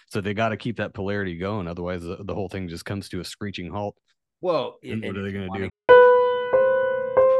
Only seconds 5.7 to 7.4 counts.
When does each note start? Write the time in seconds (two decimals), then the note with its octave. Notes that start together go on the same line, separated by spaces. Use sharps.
5.89 B4
6.53 C5
7.17 C5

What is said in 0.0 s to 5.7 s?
So they got to keep that polarity going, otherwise the, the whole thing just comes to a screeching halt. Well, And what are they want to do?